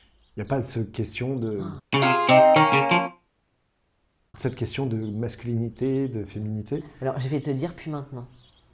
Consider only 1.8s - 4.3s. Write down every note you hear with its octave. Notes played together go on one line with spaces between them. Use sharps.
C#3
C3 F4 G#4
C3 C4 D#4
D#3 A#3 C#4
C#3
F3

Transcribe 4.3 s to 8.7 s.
cette question de masculinité, de féminité. Alors, je vais te dire puis maintenant.